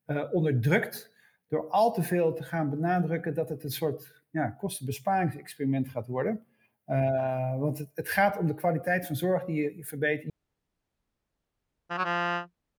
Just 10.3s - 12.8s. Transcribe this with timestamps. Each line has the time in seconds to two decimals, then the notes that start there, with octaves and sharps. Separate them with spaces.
11.90 F3
11.97 F#3
12.05 F3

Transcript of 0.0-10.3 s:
onderdrukt. Door al te veel te gaan benadrukken dat het een soort ja, kostenbesparingsexperiment gaat worden. Uh, want het, het, gaat om de kwaliteit van zorg die je, verbetert.